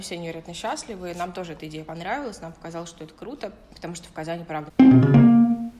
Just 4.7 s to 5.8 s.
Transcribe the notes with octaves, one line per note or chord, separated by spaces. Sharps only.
C4
B2
C#3
A#3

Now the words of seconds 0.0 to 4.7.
все невероятно счастливы, нам тоже эта идея понравилась, нам показалось, что это круто, потому что в Казани, правда,